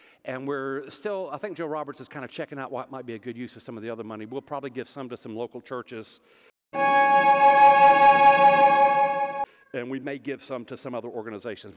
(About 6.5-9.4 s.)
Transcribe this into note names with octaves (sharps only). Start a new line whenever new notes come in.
C#5 G#5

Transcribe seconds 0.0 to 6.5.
And we're still, I think Joe Roberts is kind of checking out what might be a good use of some of the other money. We'll probably give some to some local churches,